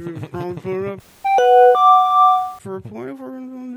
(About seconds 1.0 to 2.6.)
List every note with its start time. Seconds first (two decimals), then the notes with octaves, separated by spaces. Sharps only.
1.24 G5
1.38 B4 F#5
1.75 D6